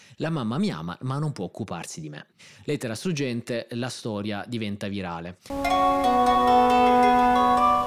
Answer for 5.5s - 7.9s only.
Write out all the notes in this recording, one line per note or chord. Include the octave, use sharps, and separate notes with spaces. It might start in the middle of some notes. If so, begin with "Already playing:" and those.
Already playing: C#4
F4
F#4
B3 F#4
F#4
B3
A4
A4
G#4
G#4
A4
C#5
D5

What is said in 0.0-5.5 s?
La mamma mi ama, ma non può occuparsi di me. Lettera struggente, la storia diventa virale.